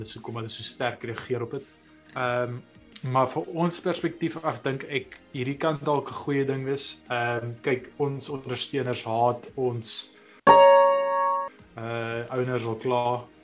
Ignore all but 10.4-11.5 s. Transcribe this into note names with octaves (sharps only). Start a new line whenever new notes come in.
C#5 A#5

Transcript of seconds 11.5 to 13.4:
uh owners al klaar.